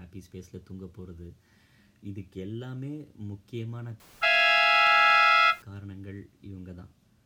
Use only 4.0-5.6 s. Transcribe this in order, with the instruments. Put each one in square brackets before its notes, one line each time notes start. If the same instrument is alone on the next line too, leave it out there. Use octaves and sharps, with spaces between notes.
[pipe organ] E5 F5 G#5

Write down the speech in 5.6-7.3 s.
காரணங்கள் இவங்க தான்.